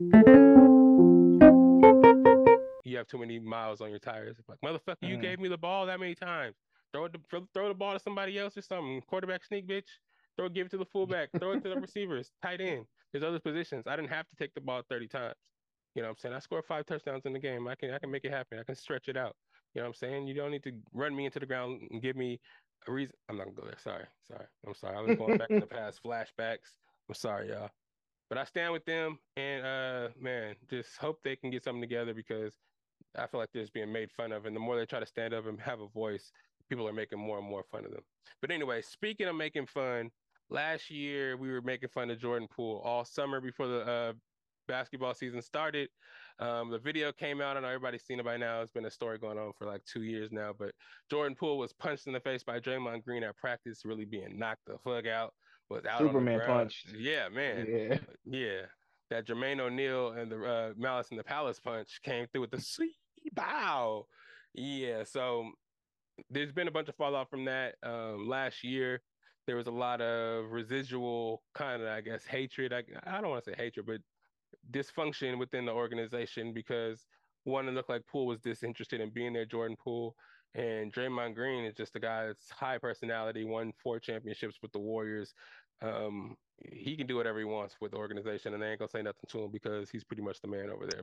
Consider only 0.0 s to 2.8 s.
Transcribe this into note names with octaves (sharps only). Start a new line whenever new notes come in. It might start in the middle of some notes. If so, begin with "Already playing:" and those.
Already playing: F3
A3 A4
C4
C#4
C4
F3
C4 D#4
A4 C5
A#4
A#4 C5
A#4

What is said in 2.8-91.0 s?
you have too many miles on your tires." Like, motherfucker, you Mhm. gave me the ball that many times. Throw it, to, throw the ball to somebody else or something. Quarterback sneak, bitch. Throw it, give it to the fullback. Throw it to the receivers. Tight end. There's other positions. I didn't have to take the ball 30 times. You know what I'm saying? I scored five touchdowns in the game. I can I can make it happen. I can stretch it out. You know what I'm saying? You don't need to run me into the ground and give me a reason. I'm not gonna go there. Sorry. Sorry. I'm sorry. I was going back in the past, flashbacks. I'm sorry, y'all. But I stand with them and uh man, just hope they can get something together because I feel like they're just being made fun of. And the more they try to stand up and have a voice, people are making more and more fun of them. But anyway, speaking of making fun, last year we were making fun of Jordan Poole all summer before the uh basketball season started. Um, the video came out. I know everybody's seen it by now. It's been a story going on for like two years now. But Jordan Poole was punched in the face by Draymond Green at practice, really being knocked the fuck out, was out Superman punched. Yeah, man. Yeah. Yeah. That Jermaine O'Neal and the uh, Malice in the Palace punch came through with the sweet bow. Yeah. So there's been a bunch of fallout from that. Um, last year, there was a lot of residual kind of, I guess, hatred. I, I don't want to say hatred, but dysfunction within the organization because one, it looked like Poole was disinterested in being there, Jordan Poole. And Draymond Green is just a guy that's high personality, won four championships with the Warriors. Um, he can do whatever he wants with the organization, and they ain't gonna say nothing to him because he's pretty much the man over there.